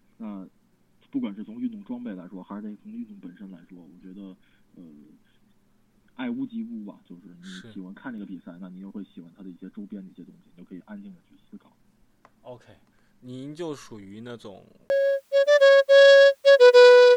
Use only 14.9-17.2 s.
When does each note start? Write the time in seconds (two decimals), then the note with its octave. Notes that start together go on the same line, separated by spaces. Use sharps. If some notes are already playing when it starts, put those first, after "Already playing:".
Already playing: C#5
15.32 C#5
15.47 D5
15.60 C#5
15.89 C#5
16.45 C#5
16.59 B4
16.73 B4